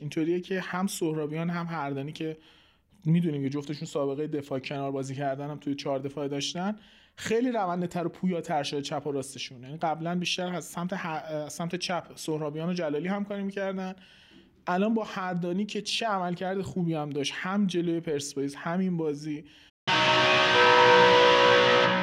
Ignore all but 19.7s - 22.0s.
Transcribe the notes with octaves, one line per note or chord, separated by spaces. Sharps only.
F#3 D#4
B4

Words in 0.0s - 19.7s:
اینطوریه که هم سهرابیان هم هردانی که می‌دونیم که جفتشون سابقه دفاع کنار بازی کردن هم توی چهار دفاع داشتن خیلی رونده تر و پویاتر شده چپ و راستشون. یعنی قبلا بیشتر از سمت ه- سمت چپ سهرابیان و جلالی همکاری می‌کردن. الان با هردانی که چه عملکرد خوبی هم داشت هم جلوی پرسپولیس همین بازی